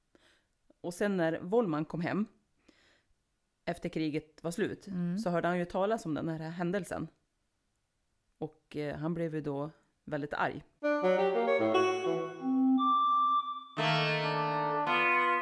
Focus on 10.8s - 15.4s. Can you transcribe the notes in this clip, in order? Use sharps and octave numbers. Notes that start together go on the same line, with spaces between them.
D4
F#3
G4
A#3
C#5
A2
F#4
E3
C4
D6
D#3 A3 A#3
D4
B3 F4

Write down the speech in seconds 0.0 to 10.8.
Och sen när Vollman kom hem efter kriget var slut så hörde han ju talas om den här händelsen. Och eh, han blev ju då väldigt arg,